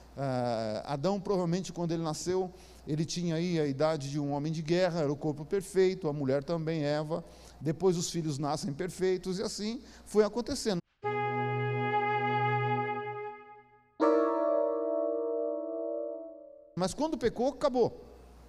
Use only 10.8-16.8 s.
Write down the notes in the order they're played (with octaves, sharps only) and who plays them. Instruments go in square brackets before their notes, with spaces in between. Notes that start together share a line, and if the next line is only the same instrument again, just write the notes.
[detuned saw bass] B2 [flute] G#4
[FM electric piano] D#4 E4 A#4 C#5 D5 E5